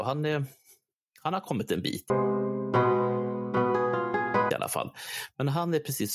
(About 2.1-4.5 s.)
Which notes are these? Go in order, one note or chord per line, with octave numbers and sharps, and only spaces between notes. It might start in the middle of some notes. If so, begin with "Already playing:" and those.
Already playing: C3 G#3 B3 C5
B2 G#3 B3 C5
B2 B3 B4
G#4
F4
G#4
G#3 B3 B4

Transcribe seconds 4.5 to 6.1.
i alla fall. Men han är precis